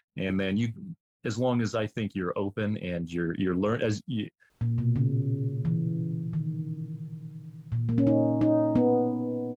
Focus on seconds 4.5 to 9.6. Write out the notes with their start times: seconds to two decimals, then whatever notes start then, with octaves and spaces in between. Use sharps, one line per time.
4.61 A#2
4.78 B2
4.96 C#3
5.65 E3
6.33 D#3
7.72 A#2
7.89 A#3
7.98 C#4
8.07 D#4
8.41 D#4
8.75 B3